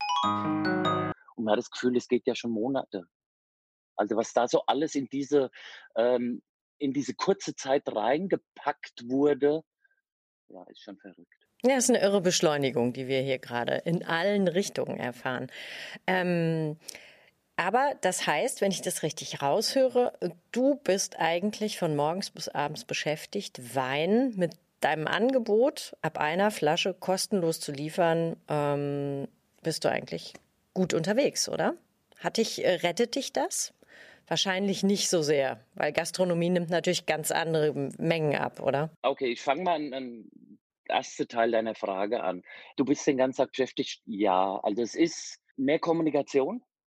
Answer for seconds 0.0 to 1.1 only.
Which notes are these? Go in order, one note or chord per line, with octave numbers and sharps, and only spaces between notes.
G#5
B5
C#6
G#2 D#6
D#3
F#3 F#6
G#1 D#6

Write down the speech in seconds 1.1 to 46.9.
und man hat das Gefühl, es geht ja schon Monate. Also was da so alles in diese, ähm, in diese kurze Zeit reingepackt wurde, ja, ist schon verrückt. Ja, ist eine irre Beschleunigung, die wir hier gerade in allen Richtungen erfahren. Ähm, aber das heißt, wenn ich das richtig raushöre, du bist eigentlich von morgens bis abends beschäftigt, Wein mit deinem Angebot ab einer Flasche kostenlos zu liefern, ähm, bist du eigentlich gut unterwegs, oder? Hat dich, äh, rettet dich das? Wahrscheinlich nicht so sehr, weil Gastronomie nimmt natürlich ganz andere Mengen ab, oder? Okay, ich fange mal an, an erste Teil deiner Frage an. Du bist den ganzen Tag beschäftigt? Ja, also es ist mehr Kommunikation.